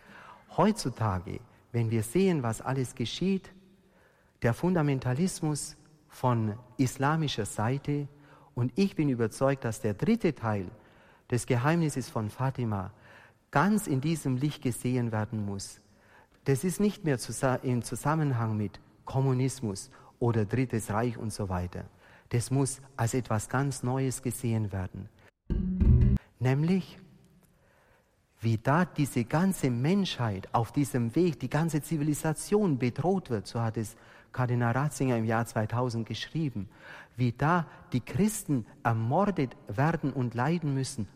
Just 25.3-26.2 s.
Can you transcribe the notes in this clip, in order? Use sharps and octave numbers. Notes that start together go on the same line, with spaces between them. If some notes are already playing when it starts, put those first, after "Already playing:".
F#3
D#2 B2
C2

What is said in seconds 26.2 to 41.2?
Nämlich, wie da diese ganze Menschheit auf diesem Weg, die ganze Zivilisation bedroht wird, so hat es Kardinal Ratzinger im Jahr 2000 geschrieben, wie da die Christen ermordet werden und leiden müssen.